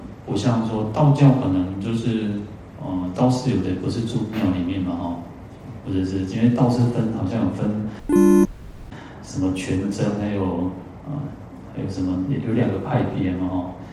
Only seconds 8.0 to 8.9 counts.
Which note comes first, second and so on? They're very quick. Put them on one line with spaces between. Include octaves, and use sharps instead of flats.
D4 F4 G3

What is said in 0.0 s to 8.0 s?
不像说道教可能就是。哦，道士有的不是住庙里面嘛，哈，或者是因为道士分好像有分